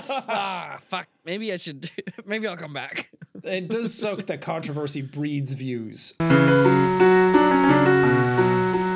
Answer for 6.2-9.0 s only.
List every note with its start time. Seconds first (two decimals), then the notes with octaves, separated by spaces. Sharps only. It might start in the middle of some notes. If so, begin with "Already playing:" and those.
Already playing: E3
6.30 C#3 B4
6.48 B4
6.65 F#3
7.00 F#3 F#4
7.33 F#3 D4
7.51 C#4
7.64 C#4
7.69 C#3 D4
7.86 F#4
8.03 B2
8.37 F#3
8.73 F#3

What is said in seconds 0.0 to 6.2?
ah, fuck. Maybe I should. Maybe I'll come back. it does suck that controversy breeds views.